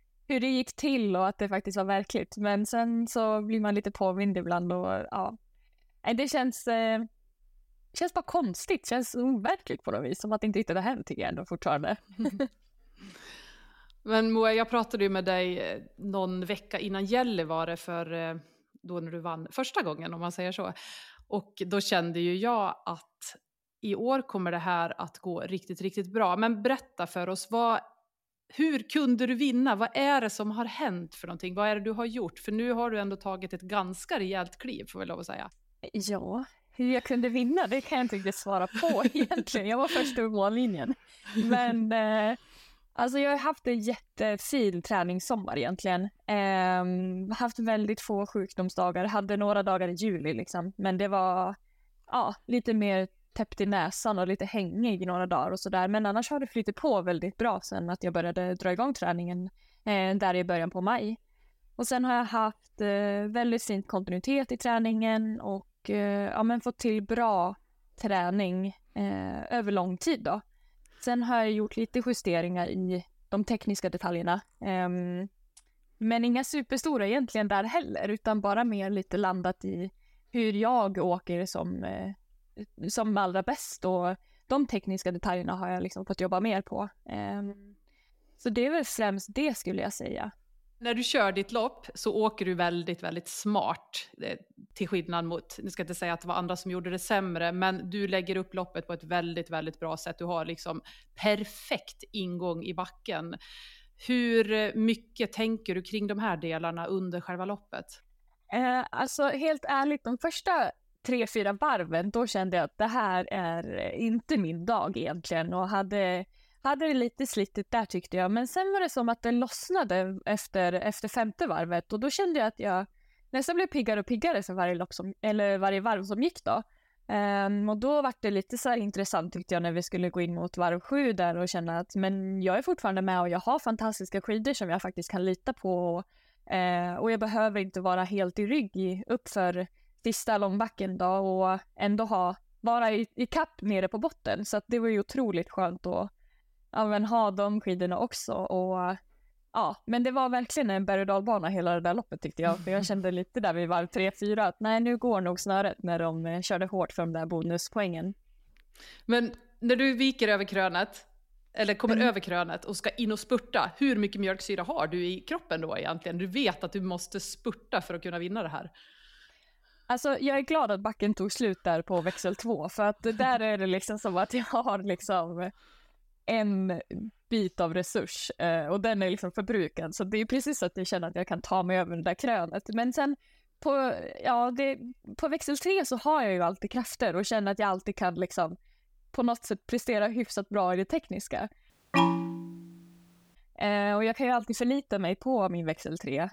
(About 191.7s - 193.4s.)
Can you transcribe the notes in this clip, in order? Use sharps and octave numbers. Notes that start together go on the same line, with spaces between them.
F3 C#4 E4 G#5 A#5 B5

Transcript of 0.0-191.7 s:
hur det gick till och att det faktiskt var verkligt. Men sen så blir man lite påmind ibland och ja. Nej, Det känns, eh, känns bara konstigt, känns overkligt på något vis. Som att det inte riktigt har hänt tycker jag ändå fortfarande. Men Moa, jag pratade ju med dig eh, någon vecka innan Gällivare för eh, då när du vann första gången om man säger så. Och då kände ju jag att i år kommer det här att gå riktigt, riktigt bra. Men berätta för oss, vad, hur kunde du vinna? Vad är det som har hänt för någonting? Vad är det du har gjort? För nu har du ändå tagit ett ganska rejält kliv, får vi lov att säga. Ja, hur jag kunde vinna, det kan jag inte riktigt svara på egentligen. Jag var först över mållinjen. Men eh, alltså jag har haft en jättefin träningssommar egentligen. Eh, haft väldigt få sjukdomsdagar, hade några dagar i juli liksom. Men det var ja, lite mer täppt i näsan och lite hängig några dagar och sådär. Men annars har det flyttat på väldigt bra sen att jag började dra igång träningen eh, där i början på maj. Och sen har jag haft eh, väldigt fin kontinuitet i träningen och eh, ja, men fått till bra träning eh, över lång tid då. Sen har jag gjort lite justeringar i de tekniska detaljerna. Eh, men inga superstora egentligen där heller, utan bara mer lite landat i hur jag åker som, eh, som allra bäst och de tekniska detaljerna har jag liksom fått jobba mer på. Ehm. Så det är väl främst det skulle jag säga. När du kör ditt lopp så åker du väldigt, väldigt smart. Eh, till skillnad mot, nu ska jag inte säga att det var andra som gjorde det sämre, men du lägger upp loppet på ett väldigt, väldigt bra sätt. Du har liksom perfekt ingång i backen. Hur mycket tänker du kring de här delarna under själva loppet? Eh, alltså helt ärligt, de första tre, fyra varven, då kände jag att det här är inte min dag egentligen och hade, hade det lite slitigt där tyckte jag. Men sen var det som att det lossnade efter, efter femte varvet och då kände jag att jag nästan blev piggare och piggare för varje, lopp som, eller varje varv som gick då. Um, och då var det lite så här intressant tyckte jag när vi skulle gå in mot varv sju där och känna att men jag är fortfarande med och jag har fantastiska skidor som jag faktiskt kan lita på. Och, uh, och jag behöver inte vara helt i rygg i, uppför sista långbacken då och ändå ha, vara i, i kapp nere på botten. Så att det var ju otroligt skönt att ja, men ha de skidorna också. Och, ja, men det var verkligen en berg och dalbana hela det där loppet tyckte jag. För jag kände lite där vid varv 3-4 att nej, nu går nog snöret när de eh, körde hårt för de där bonuspoängen. Men när du viker över krönet, eller kommer Mm. över krönet och ska in och spurta, hur mycket mjölksyra har du i kroppen då egentligen? Du vet att du måste spurta för att kunna vinna det här. Alltså jag är glad att backen tog slut där på växel två, för att där är det liksom som att jag har liksom en bit av resurs eh, och den är liksom förbrukad. Så det är precis så att jag känner att jag kan ta mig över det där krönet. Men sen på, ja, det, på växel tre så har jag ju alltid krafter och känner att jag alltid kan liksom på något sätt prestera hyfsat bra i det tekniska.